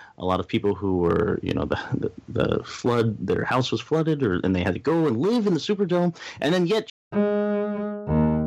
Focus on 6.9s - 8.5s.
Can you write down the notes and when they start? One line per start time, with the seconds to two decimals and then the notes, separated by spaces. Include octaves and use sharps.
7.12 G#3
8.07 D#2